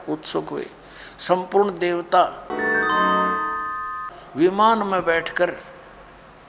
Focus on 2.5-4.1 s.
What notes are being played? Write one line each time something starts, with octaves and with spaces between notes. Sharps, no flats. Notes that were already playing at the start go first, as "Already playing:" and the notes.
Already playing: G2 D#3 A3 D#4 F#4
A6
G6
D#6
F#2 F#3 A3 D#4 C6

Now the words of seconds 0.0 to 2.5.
उत्सुक हुए। संपूर्ण देवता